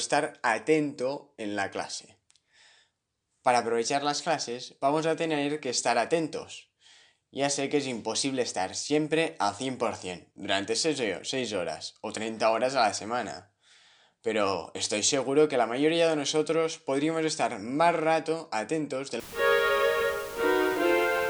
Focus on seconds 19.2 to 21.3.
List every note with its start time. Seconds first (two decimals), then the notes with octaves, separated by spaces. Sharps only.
19.35 G#4 A#4 C#5 D#5
20.37 D#4 F#4 A#4 B4
20.78 F4 A4 C5 F5 G5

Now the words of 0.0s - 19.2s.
estar atento en la clase. Para aprovechar las clases vamos a tener que estar atentos ya sé que es imposible estar siempre al 100% durante 6 horas o 30 horas a la semana. Pero estoy seguro que la mayoría de nosotros podríamos estar más rato atentos de